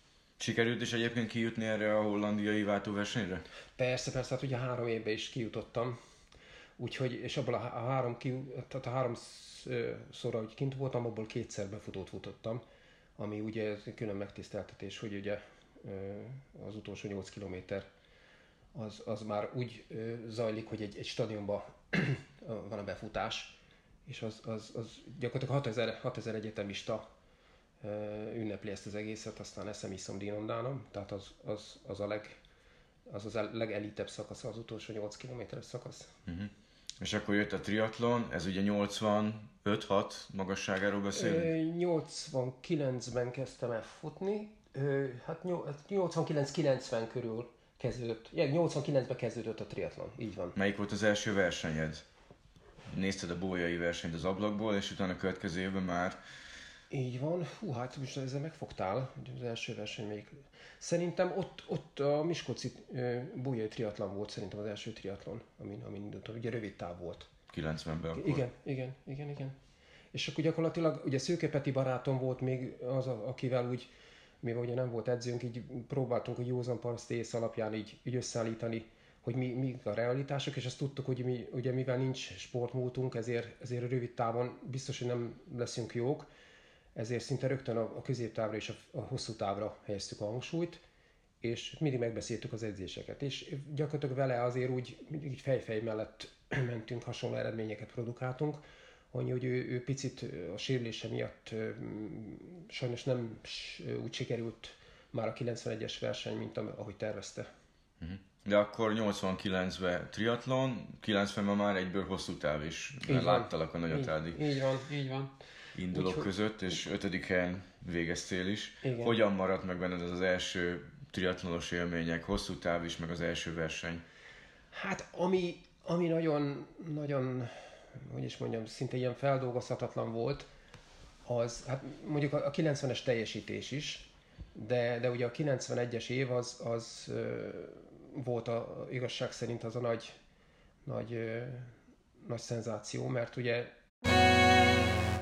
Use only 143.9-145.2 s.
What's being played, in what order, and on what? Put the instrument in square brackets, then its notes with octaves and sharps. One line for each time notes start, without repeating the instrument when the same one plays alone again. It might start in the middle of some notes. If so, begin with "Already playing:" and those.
[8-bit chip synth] F2 A2 [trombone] B3 [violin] F#4 C#5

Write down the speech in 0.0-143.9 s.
Sikerült is egyébként kijutni erre a hollandiai váltóversenyre? Persze, persze, hát ugye három évben is kijutottam. Úgyhogy, és abból a, három, ki, tehát a három szóra, hogy kint voltam, abból kétszer befutót futottam, ami ugye külön megtiszteltetés, hogy ugye az utolsó 8 kilométer az, az már úgy zajlik, hogy egy, egy stadionban van a befutás, és az, az, az gyakorlatilag 6000, 6000 egyetemista ünnepli ezt az egészet, aztán eszem iszom dinondánom, tehát az, az, az a leg, az az legelitebb szakasz, az utolsó 8 kilométeres szakasz. Uh-huh. És akkor jött a triatlon, ez ugye 85-6 magasságáról beszélünk? 89-ben kezdtem el futni, hát 89-90 hát körül kezdődött, 89-ben kezdődött a triatlon, így van. Melyik volt az első versenyed? Nézted a bójai versenyt az ablakból, és utána a következő évben már így van. Hú, hát most ezzel megfogtál, hogy az első verseny még. Szerintem ott, ott a Miskolci bújai triatlon volt szerintem az első triatlon, amin, amin indultam. Ugye rövid táv volt. 90-ben akkor. Igen, igen, igen, igen. És akkor gyakorlatilag ugye Szőke Peti barátom volt még az, akivel úgy mivel ugye nem volt edzőnk, így próbáltunk a józan paraszt ész alapján így, így összeállítani hogy mi, mi a realitások, és azt tudtuk, hogy mi, ugye mivel nincs sportmúltunk, ezért, ezért rövid távon biztos, hogy nem leszünk jók, ezért szinte rögtön a, a középtávra és a, a hosszú távra helyeztük a hangsúlyt, és mindig megbeszéltük az edzéseket, és gyakorlatilag vele azért úgy, így fejfej mellett mentünk, hasonló eredményeket produkáltunk, annyi, hogy ő, ő picit a sérülése miatt sajnos nem úgy sikerült már a 91-es verseny, mint ahogy tervezte. Mhm. De akkor 89-ben triatlon, 90-ben már egyből hosszú táv is, mert láttalak a nagyatádi így, így van, így van. indulók Úgy, között, és ötödik helyen végeztél is. Igen. Hogyan maradt meg benned ez az első triatlonos élmények, hosszú táv is, meg az első verseny? Hát ami, ami nagyon, nagyon, hogy is mondjam, szinte ilyen feldolgozhatatlan volt, az, hát mondjuk a 90-es teljesítés is, de, de ugye a 91-es év az, az volt a igazság szerint az a nagy, nagy, nagy szenzáció, mert ugye